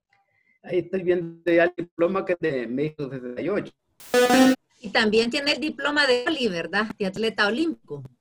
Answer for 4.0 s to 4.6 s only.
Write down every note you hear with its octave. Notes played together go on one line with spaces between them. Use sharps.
B3
B3
C4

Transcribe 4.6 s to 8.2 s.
Y también tiene el diploma de Oli, ¿verdad? De atleta olímpico.